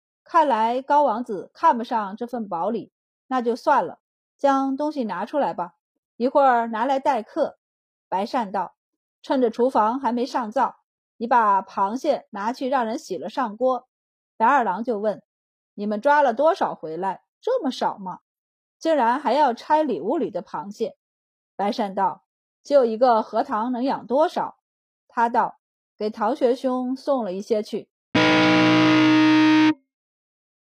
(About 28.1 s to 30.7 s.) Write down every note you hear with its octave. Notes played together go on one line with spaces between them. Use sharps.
D#4 B4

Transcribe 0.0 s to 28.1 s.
看来高王子看不上这份薄礼，那就算了，将东西拿出来吧，一会儿拿来待客。白善道：“趁着厨房还没上灶，你把螃蟹拿去让人洗了上锅。”白二郎就问：“你们抓了多少回来？这么少吗？竟然还要拆礼物里的螃蟹？”白善道：“就一个荷塘能养多少？”他道：“给陶学兄送了一些去。”